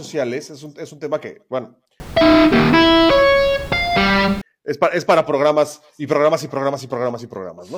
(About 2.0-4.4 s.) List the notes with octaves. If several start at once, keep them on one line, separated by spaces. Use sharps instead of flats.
D#4 E5
A#2 G4
E4
C#5
F5
G3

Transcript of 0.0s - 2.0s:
sociales, es un, es un tema que, bueno,